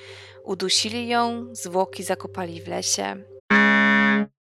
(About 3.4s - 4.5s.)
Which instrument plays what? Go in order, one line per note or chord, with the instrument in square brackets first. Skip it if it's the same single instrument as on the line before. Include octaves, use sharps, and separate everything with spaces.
[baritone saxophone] C#3 [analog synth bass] G#3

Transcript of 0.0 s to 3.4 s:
Udusili ją, zwłoki zakopali w lesie,